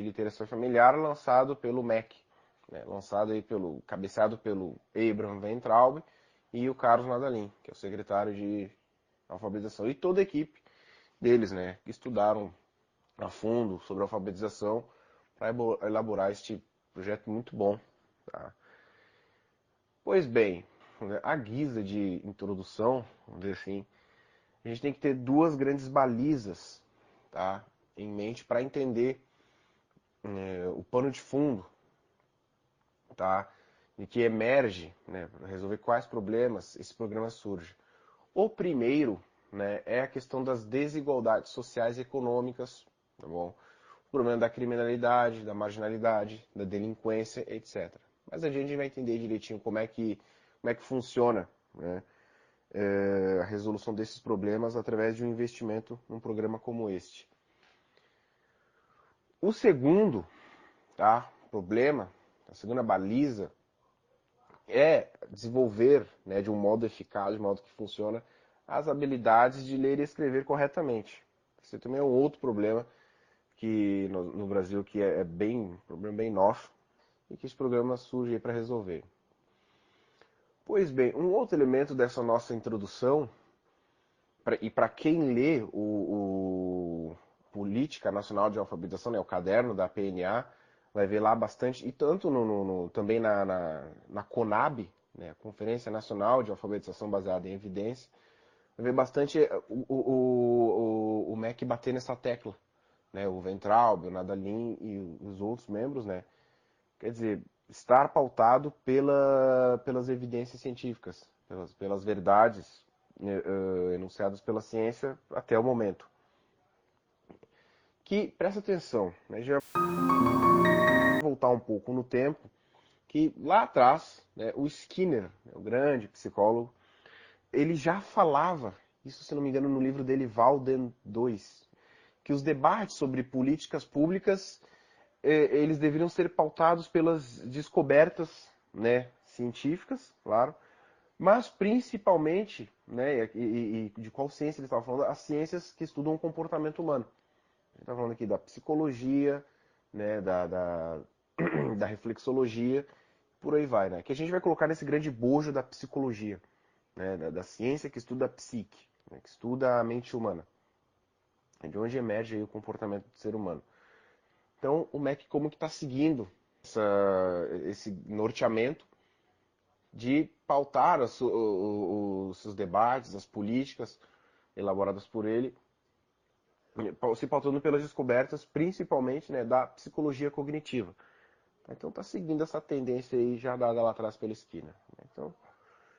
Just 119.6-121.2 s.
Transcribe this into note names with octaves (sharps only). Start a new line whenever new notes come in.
F3 D#6
C4
C#6
A#2
C#6
F3 C#6
D#4 A#6
C4 A#6
A#6